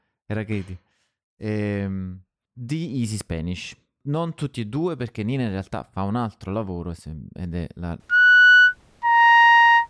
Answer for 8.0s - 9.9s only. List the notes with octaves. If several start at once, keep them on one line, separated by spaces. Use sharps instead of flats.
F#6
A#5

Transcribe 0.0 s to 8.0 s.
era Katie. Ehm, di Easy Spanish. Non tutti e due perché Nina in realtà fa un altro lavoro ed è la,